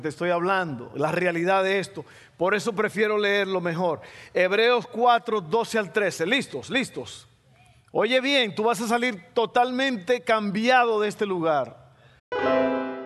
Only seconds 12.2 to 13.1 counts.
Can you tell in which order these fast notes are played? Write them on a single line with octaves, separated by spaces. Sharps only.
B4 G#4 G4 C4 E5